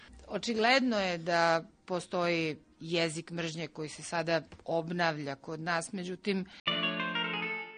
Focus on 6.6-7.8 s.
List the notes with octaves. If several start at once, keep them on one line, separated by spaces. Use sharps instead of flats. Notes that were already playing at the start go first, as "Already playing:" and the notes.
F3 A3 D4 D5
C#5
C5
A#4
A4
G#4
A4